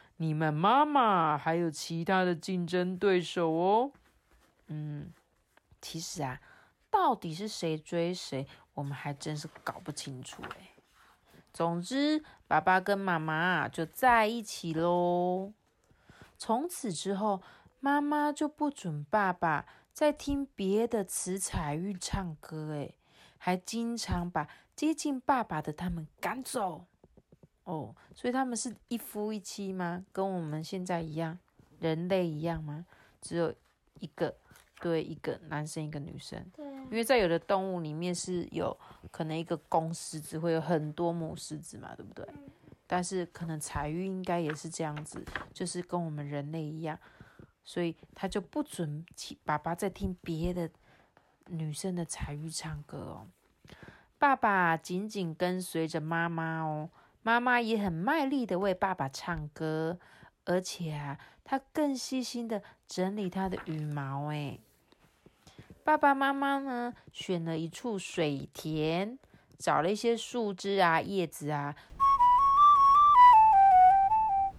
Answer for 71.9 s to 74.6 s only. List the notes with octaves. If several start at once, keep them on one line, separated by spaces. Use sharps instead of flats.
C#6
B5
C#6
D6
C#6
D6
B5
A5
G5
F#5
G5
A5
G5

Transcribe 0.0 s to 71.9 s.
你们妈妈还有其他的竞争对手哦。”嗯，其实啊。到底是谁追谁，我们还真是搞不清楚哎。总之，爸爸跟妈妈就在一起喽。从此之后，妈妈就不准爸爸再听别的雌彩玉唱歌，哎，还经常把接近爸爸的他们赶走。哦，所以他们是一夫一妻吗？跟我们现在一样，人类一样吗？只有一个。对，一个男生，一个女生。对，因为在有的动物里面是有可能一个公狮子会有很多母狮子嘛，对不对？但是可能彩玉应该也是这样子，就是跟我们人类一样，所以他就不准爸爸在听别的女生的彩玉唱歌哦。爸爸紧紧跟随着妈妈哦，妈妈也很卖力的为爸爸唱歌，而且啊，他更细心的整理他的羽毛诶。爸爸妈妈呢，选了一处水田，找了一些树枝啊、叶子啊，